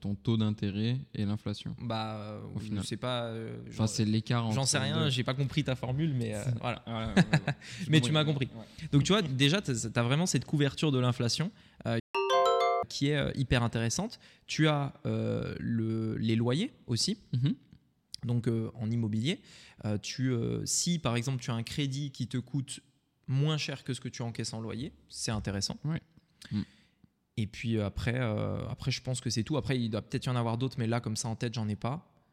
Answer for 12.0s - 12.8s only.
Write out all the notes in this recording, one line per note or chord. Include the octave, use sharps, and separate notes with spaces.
G4 A#5
C5 F5 C6
A#4 E6
F5 D6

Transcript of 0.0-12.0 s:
ton taux d'intérêt et l'inflation. Bah, au final. C'est pas. Euh, enfin, c'est l'écart. J'en sais rien, j'ai pas compris ta formule, mais euh, voilà. mais tu m'as compris. Donc tu vois, déjà, tu as, vraiment cette couverture de l'inflation euh,